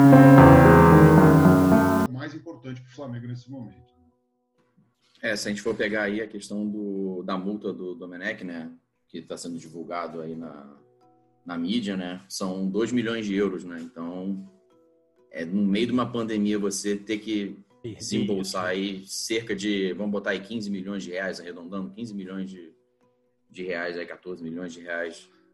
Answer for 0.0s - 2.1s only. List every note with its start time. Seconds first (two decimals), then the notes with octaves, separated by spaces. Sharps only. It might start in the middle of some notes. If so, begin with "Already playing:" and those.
Already playing: C#3
0.12 C4
0.38 E2
0.65 G#3
0.92 D#3
1.18 F#2
1.45 F#2
1.72 A3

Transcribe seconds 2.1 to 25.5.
o mais importante para o Flamengo nesse momento. É, se a gente for pegar aí a questão do, da multa do Domenech, né, que está sendo divulgado aí na, na mídia, né, são 2 milhões de euros, né, então é, no meio de uma pandemia você ter que desembolsar aí cerca de, vamos botar aí 15 milhões de reais, arredondando, 15 milhões de, de reais, aí 14 milhões de reais.